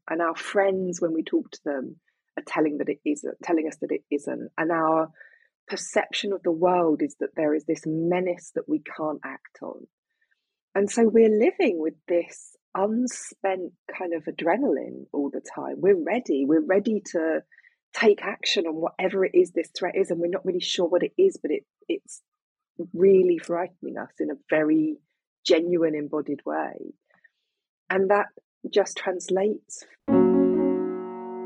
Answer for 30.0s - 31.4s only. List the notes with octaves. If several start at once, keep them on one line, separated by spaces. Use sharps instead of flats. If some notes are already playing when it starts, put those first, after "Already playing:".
A#2 F#3 C#4
C#4
D#4
C#4